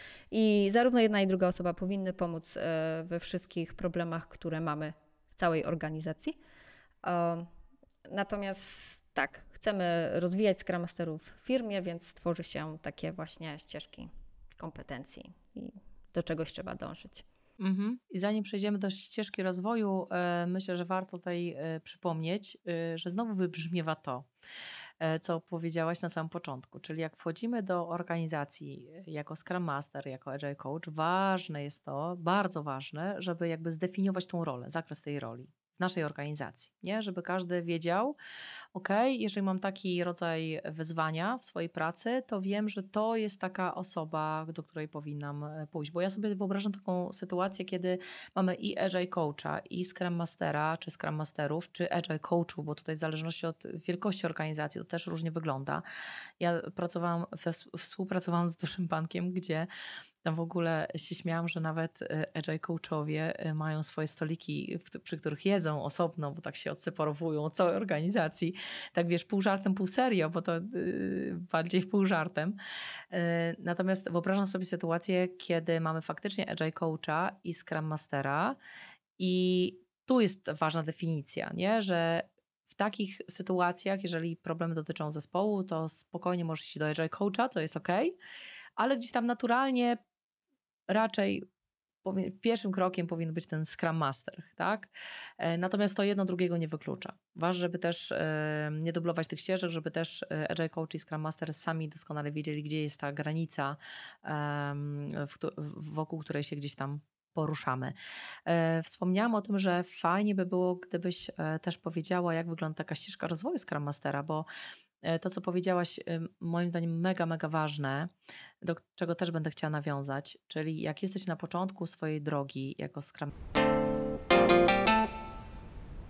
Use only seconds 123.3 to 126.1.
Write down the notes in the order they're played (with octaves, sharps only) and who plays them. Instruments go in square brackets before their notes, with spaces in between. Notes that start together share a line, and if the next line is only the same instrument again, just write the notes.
[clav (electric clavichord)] D3 A3 C4
A#2 F3 G3 C4 F4
F3 F4
G3 G4
A3 A4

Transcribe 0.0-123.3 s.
I zarówno jedna i druga osoba powinny pomóc e, we wszystkich problemach, które mamy w całej organizacji. Natomiast tak, chcemy rozwijać Scrum Masterów w firmie, więc tworzy się takie właśnie ścieżki kompetencji i do czegoś trzeba dążyć. Mhm. I zanim przejdziemy do ścieżki rozwoju, e, myślę, że warto tutaj e, przypomnieć, e, że znowu wybrzmiewa to, co powiedziałaś na samym początku. Czyli jak wchodzimy do organizacji jako Scrum Master, jako Agile Coach, ważne jest to, bardzo ważne, żeby jakby zdefiniować tą rolę, zakres tej roli naszej organizacji, nie? żeby każdy wiedział, ok, jeżeli mam taki rodzaj wyzwania w swojej pracy, to wiem, że to jest taka osoba, do której powinnam e, pójść. Bo ja sobie wyobrażam taką sytuację, kiedy mamy i Agile Coacha, i Scrum Mastera, czy Scrum Masterów, czy Agile Coachów, bo tutaj w zależności od wielkości organizacji to też różnie wygląda. Ja pracowałam, współpracowałam z dużym bankiem, gdzie tam w ogóle się śmiałam, że nawet e, agile coachowie e, mają swoje stoliki, przy których jedzą osobno, bo tak się odseparowują od całej organizacji. Tak wiesz, pół żartem, pół serio, bo to yy, bardziej pół żartem. Natomiast wyobrażam sobie sytuację, kiedy mamy faktycznie agile coacha i scrum mastera i tu jest ważna definicja, nie? że w takich sytuacjach, jeżeli problemy dotyczą zespołu, to spokojnie możesz iść do agile coacha, to jest ok, ale gdzieś tam naturalnie raczej pierwszym krokiem powinien być ten Scrum Master, tak? E, natomiast to jedno drugiego nie wyklucza. Ważne, żeby też e, nie dublować tych ścieżek, żeby też e, Agile Coach i Scrum Master sami doskonale wiedzieli, gdzie jest ta granica, wokół której się gdzieś tam poruszamy. Wspomniałam o tym, że fajnie by było, gdybyś też powiedziała, jak wygląda taka ścieżka rozwoju Scrum Mastera, bo to, co powiedziałaś, moim zdaniem mega, mega ważne, do czego też będę chciała nawiązać, czyli jak jesteś na początku swojej drogi jako Scrum